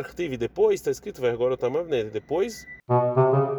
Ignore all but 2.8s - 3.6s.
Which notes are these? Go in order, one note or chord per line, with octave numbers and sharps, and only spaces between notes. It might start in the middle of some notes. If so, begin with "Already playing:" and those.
B2
C3
C#3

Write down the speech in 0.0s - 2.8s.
Irtiv, depois está escrito vai agora o Avnet, depois